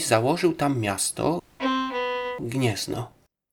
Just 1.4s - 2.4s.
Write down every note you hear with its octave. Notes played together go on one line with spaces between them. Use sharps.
C4
B3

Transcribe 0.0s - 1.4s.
założył tam miasto